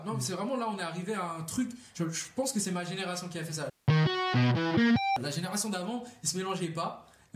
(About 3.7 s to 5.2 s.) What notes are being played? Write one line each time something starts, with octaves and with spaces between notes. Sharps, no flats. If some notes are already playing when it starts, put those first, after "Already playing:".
D#3
F#4
B2
E3
A#3
G5